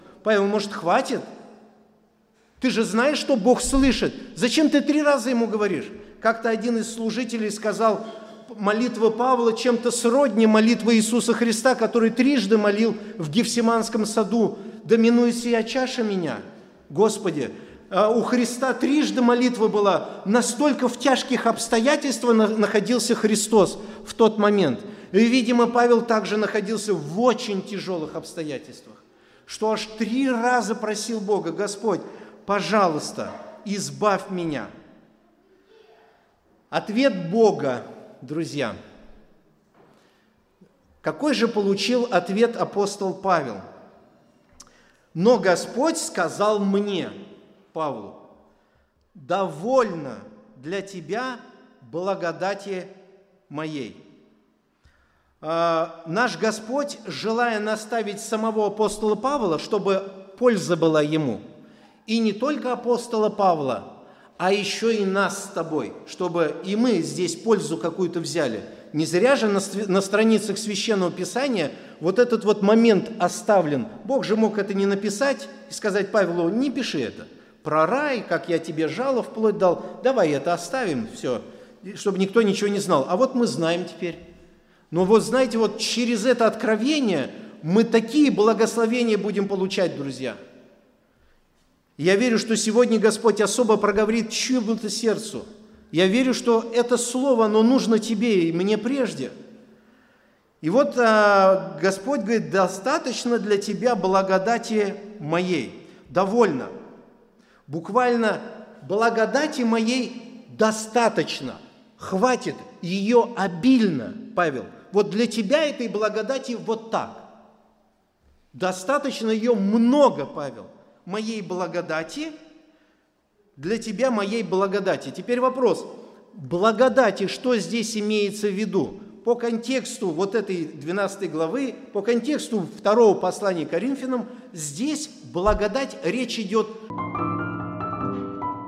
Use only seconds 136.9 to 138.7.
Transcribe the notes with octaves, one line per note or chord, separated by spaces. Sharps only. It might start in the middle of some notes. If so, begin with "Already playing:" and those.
Already playing: A2 F3 B3 D4 B5
C6
D6
A2 F3 B3 D4 E6
F6
E6
E6
D6
C3 G3 B3 D4 E6
B5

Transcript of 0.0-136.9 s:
Павел, может, хватит? Ты же знаешь, что Бог слышит. Зачем ты три раза ему говоришь? Как-то один из служителей сказал, молитва Павла чем-то сродни молитвы Иисуса Христа, который трижды молил в Гефсиманском саду, «Доминуй сия чаша меня». Господи, а у Христа трижды молитва была, настолько в тяжких обстоятельствах находился Христос в тот момент. И, видимо, Павел также находился в очень тяжелых обстоятельствах, что аж три раза просил Бога, Господь, пожалуйста, избавь меня. Ответ Бога, друзья. Какой же получил ответ апостол Павел? Но Господь сказал мне, Павлу, довольно для тебя благодати моей. А, наш Господь, желая наставить самого апостола Павла, чтобы польза была ему– и не только апостола Павла, а еще и нас с тобой, чтобы и мы здесь пользу какую-то взяли. не зря же на, на страницах Священного Писания вот этот вот момент оставлен. Бог же мог это не написать и сказать Павелу, не пиши это. Про рай, как я тебе жало вплоть дал, давай это оставим, все, чтобы никто ничего не знал. А вот мы знаем теперь. Но вот знаете, вот через это откровение мы такие благословения будем получать, друзья. Я верю, что сегодня Господь особо проговорит чью-то сердцу– я верю, что это слово, оно нужно тебе и мне прежде. И вот а, Господь говорит, достаточно для тебя благодати моей. Довольно. Буквально благодати моей достаточно. Хватит ее обильно, Павел. Вот для тебя этой благодати вот так. Достаточно ее много, Павел. Моей благодати– для тебя моей благодати. Теперь вопрос. Благодати, что здесь имеется в виду? По контексту вот этой 12 главы, по контексту второго послания Коринфянам, здесь благодать, речь идет